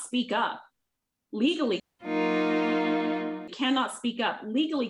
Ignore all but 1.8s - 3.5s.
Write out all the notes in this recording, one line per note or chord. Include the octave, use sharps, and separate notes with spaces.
F#3 A#3 D#4 F4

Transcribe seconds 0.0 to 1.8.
speak up, legally